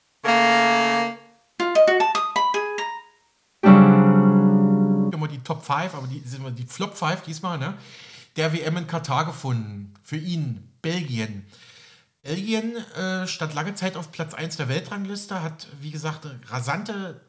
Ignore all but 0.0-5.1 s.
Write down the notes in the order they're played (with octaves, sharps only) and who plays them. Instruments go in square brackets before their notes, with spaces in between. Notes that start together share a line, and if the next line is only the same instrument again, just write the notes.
[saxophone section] C#3 A3 A#3
[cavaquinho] F4
D#5
F#4
A5
D#6
B5
G#4
A#5
[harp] C#3 F#3 G3 C4 D4 G4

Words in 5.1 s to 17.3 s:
ja immer die Top 5, aber die sind die Flop 5 diesmal, ne, der WM in Katar gefunden. Für ihn, Belgien. Belgien äh, stand lange Zeit auf Platz 1 der Weltrangliste, hat, wie gesagt, rasante,